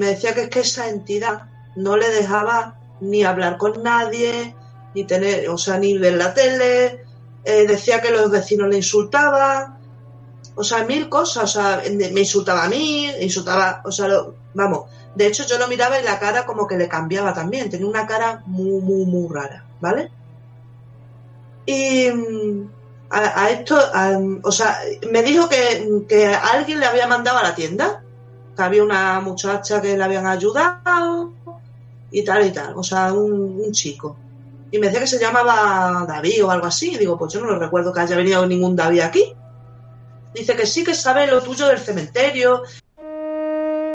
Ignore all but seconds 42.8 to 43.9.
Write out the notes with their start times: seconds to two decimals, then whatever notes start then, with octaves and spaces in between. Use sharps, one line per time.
43.03 D#4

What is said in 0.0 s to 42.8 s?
me decía que es que esa entidad no le dejaba ni hablar con nadie, ni tener, o sea, ni ver la tele, eh, decía que los vecinos le insultaban, o sea, mil cosas, o sea, me insultaba a mí, insultaba, o sea, lo- vamos, de hecho yo lo miraba y la cara como que le cambiaba también, tenía una cara muy, muy, muy rara, ¿vale? Y mm, a, esto, o sea, me dijo que, que alguien le había mandado a la tienda, que había una muchacha que le habían ayudado y tal y tal, o sea, un, chico. Y me decía que se llamaba David o algo así, y digo, pues yo no lo recuerdo que haya venido ningún David aquí. Dice que sí que sabe lo tuyo del cementerio,